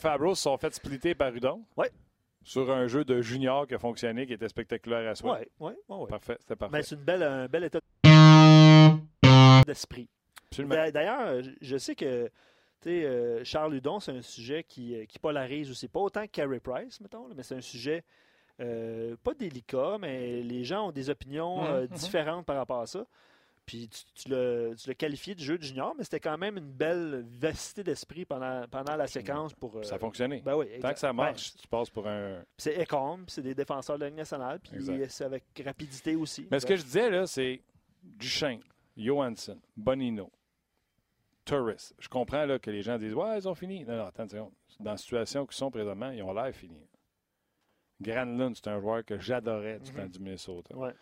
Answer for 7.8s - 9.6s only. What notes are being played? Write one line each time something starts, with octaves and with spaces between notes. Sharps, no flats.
D#3
C3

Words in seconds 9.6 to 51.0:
d'esprit. D'ailleurs, je sais que euh, Charles Hudon, c'est un sujet qui, euh, qui, polarise aussi. Pas autant que Carey Price, mettons, mais c'est un sujet euh, pas délicat, mais les gens ont des opinions mmh, mmh. différentes par rapport à ça. Puis tu, l'as qualifié de jeu de junior, mais c'était quand même une belle vivacité d'esprit pendant, pendant la séquence. pour. ça a fonctionné. Ben oui, Tant que ça marche, tu passes pour un. C'est Ecom, c'est des défenseurs de la Ligue nationale, puis c'est avec rapidité aussi. Mais ce que je disais, là, c'est Duchesne, Johansson, Bonino, Je comprends là, que les gens disent Ouais, ils ont fini. Non, non, attends Dans la situation qu'ils sont présentement, ils ont l'air finis. Granlund, c'est un joueur que j'adorais du temps mhm. du Minnesota.